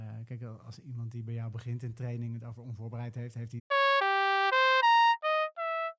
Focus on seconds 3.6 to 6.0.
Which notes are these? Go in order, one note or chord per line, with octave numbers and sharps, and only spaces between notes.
C#5
G4
C5
A#5
D#5
E5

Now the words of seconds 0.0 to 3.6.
kijk, als iemand die bij jou begint in training het over onvoorbereid heeft, heeft hij